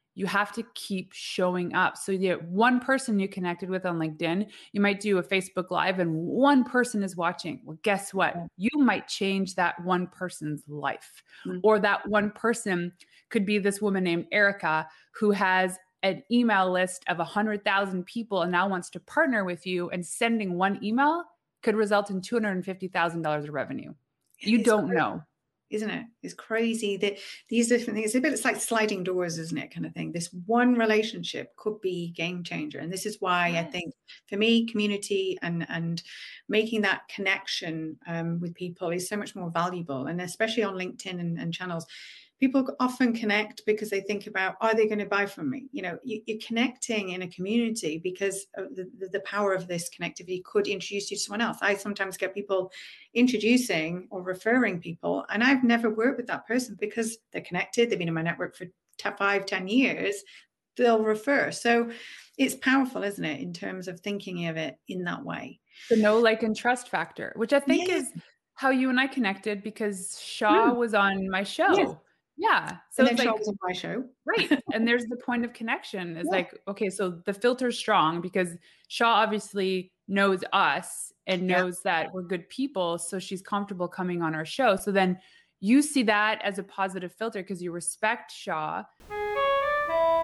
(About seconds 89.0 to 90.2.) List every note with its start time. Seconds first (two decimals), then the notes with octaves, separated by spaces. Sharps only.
89.09 G#4
89.35 C#5
89.61 D5
89.88 E4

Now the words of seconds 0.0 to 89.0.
you have to keep showing up. So you get one person you connected with on LinkedIn, you might do a Facebook Live and one person is watching. Well, guess what? You might change that one person's life. Mm-hmm. Or that one person could be this woman named Erica who has an email list of 100,000 people and now wants to partner with you and sending one email could result in $250,000 of revenue. You don't great. know isn't it? It's crazy that these different things. It's a bit. It's like sliding doors, isn't it? Kind of thing. This one relationship could be game changer, and this is why yes. I think for me, community and and making that connection um, with people is so much more valuable, and especially on LinkedIn and, and channels people often connect because they think about are they going to buy from me you know you, are connecting in a community because the, the, power of this connectivity could introduce you to someone else i sometimes get people introducing or referring people and i've never worked with that person because they're connected they've been in my network for five ten years they'll refer so it's powerful isn't it in terms of thinking of it in that way the know like and trust factor which i think yes. is how you and I connected because Shaw hmm. was on my show. Yes. Yeah. So and it's like, on my show. right. And there's the point of connection is yeah. like, okay, so the filter's strong because Shaw obviously knows us and knows yeah. that we're good people. So she's comfortable coming on our show. So then you see that as a positive filter because you respect Shaw.